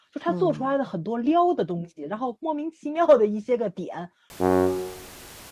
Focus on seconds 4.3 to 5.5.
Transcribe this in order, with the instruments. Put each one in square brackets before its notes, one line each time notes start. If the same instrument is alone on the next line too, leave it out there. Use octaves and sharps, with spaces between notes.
[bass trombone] F#2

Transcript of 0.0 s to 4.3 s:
就他做出来的很多撩的东西，然后莫名其妙的一些个点